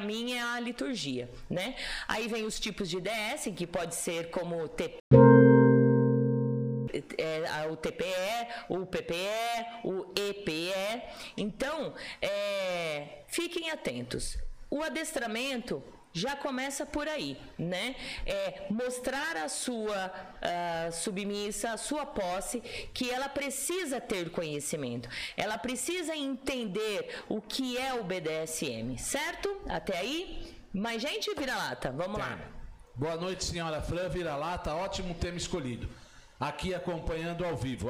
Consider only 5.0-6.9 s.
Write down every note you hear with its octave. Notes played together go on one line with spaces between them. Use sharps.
C3 A3 A#4 C5